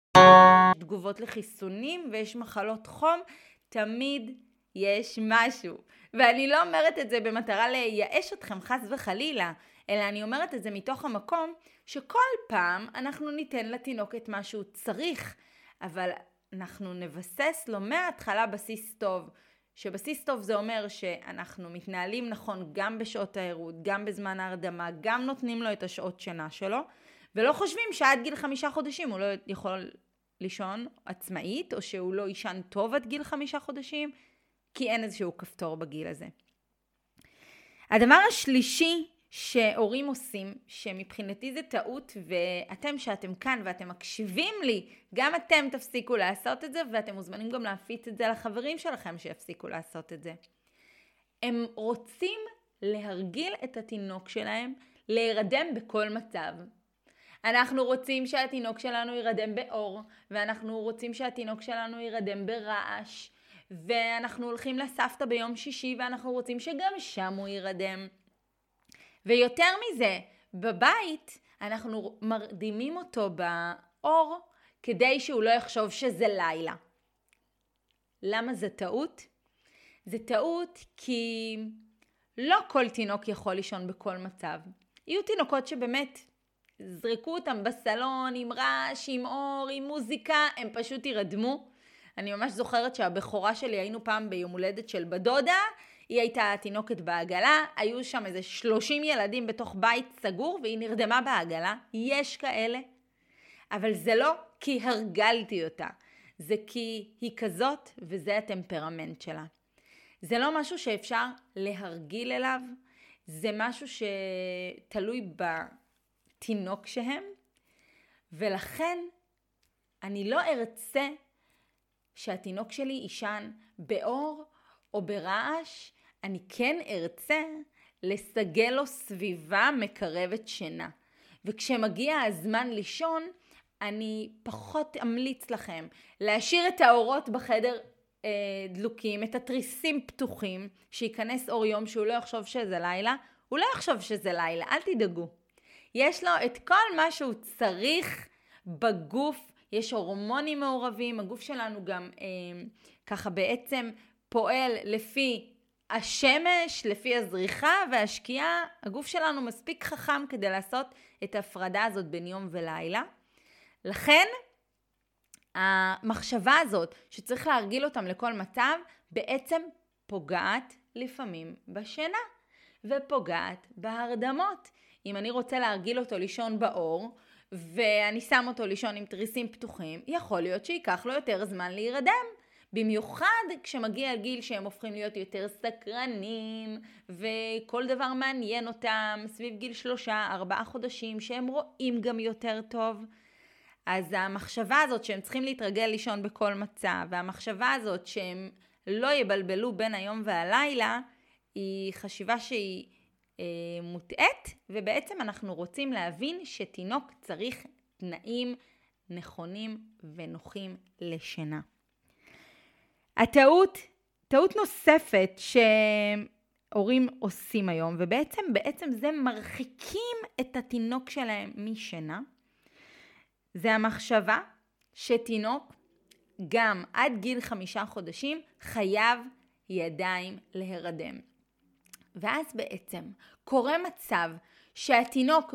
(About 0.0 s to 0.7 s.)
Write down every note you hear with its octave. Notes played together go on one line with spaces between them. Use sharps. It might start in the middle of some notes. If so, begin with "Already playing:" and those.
F#3